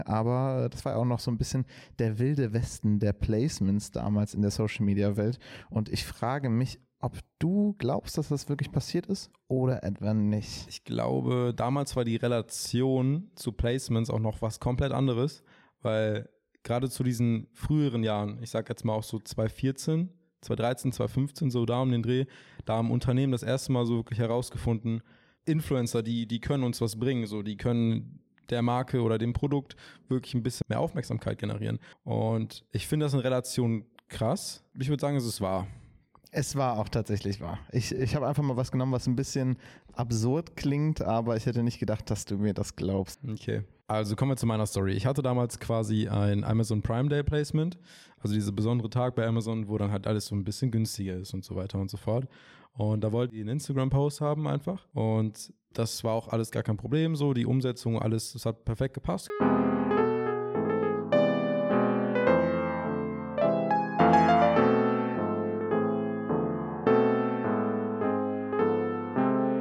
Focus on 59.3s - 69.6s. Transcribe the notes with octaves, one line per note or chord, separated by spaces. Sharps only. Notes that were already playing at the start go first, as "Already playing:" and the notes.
Already playing: G#4
F2 C3 G#3 B3
G#4
B2 B3 A4
G#4
G#2 E3 A3 C4 A4
G#4
A4
G#4
C3 E3 G#3 B3 D5
B2 G#3 C4
B4
F2 E3 A3 C5
F2 D3 A3
D5
C3 E3 G#3 C4 E5
G#5
F2 E3 A3 F5
G#5
F5
D5
B2 A3 C4 A4
G#2 F3 A3 C4
A4
A2 E3 A3 C4 G#4
E2 D3 F3 A3
B2 A3 C4 A4
A2 G#3 B3
G#2 G#3 C4 G#4
G#4
G#2 F3 B3 A4
C3 G#3 C4